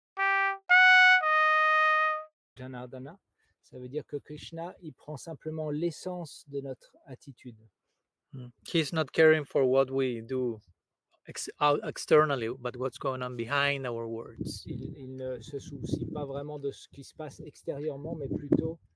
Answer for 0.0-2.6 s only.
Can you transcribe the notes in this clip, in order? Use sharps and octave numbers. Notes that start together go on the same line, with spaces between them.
G4
F#5
D#5